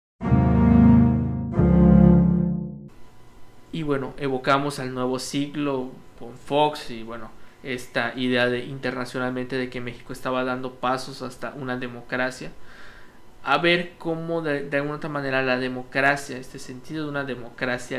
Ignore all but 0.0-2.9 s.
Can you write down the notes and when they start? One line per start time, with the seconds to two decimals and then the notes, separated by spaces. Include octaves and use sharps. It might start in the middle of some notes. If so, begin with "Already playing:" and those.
0.22 D#2 G#2 C3 F#3 A#3
1.53 C#2 D3 F3